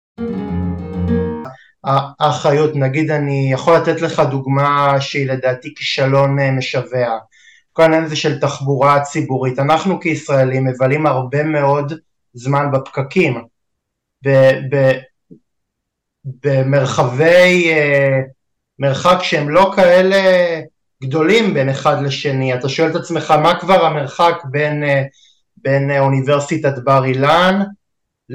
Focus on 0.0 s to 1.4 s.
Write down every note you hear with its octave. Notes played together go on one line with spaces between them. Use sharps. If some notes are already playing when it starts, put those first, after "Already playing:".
D#2 A#3
G3
C#3
G#3
F2
F2
D#3
F2
D#3 A#3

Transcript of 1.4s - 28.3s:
האחריות. נגיד אני יכול לתת לך דוגמה שהיא לדעתי כישלון משווע. כל העניין הזה של תחבורה ציבורית. אנחנו כישראלים מבלים הרבה מאוד זמן בפקקים, במרחבי אה, מרחק שהם לא כאלה גדולים בין אחד לשני. אתה שואל את עצמך מה כבר המרחק בין, אה, בין אוניברסיטת בר אילן